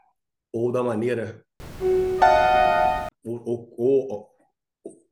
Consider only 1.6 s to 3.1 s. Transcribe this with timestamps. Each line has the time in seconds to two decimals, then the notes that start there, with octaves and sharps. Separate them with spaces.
1.81 F#4
2.22 D#5 F5 F#5 A5